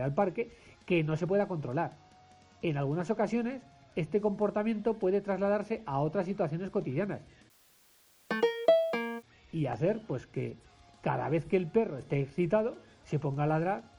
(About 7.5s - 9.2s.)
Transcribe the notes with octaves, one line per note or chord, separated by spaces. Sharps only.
A3
A#4
E5
A#3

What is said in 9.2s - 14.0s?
y hacer pues que cada vez que el perro esté excitado se ponga a ladrar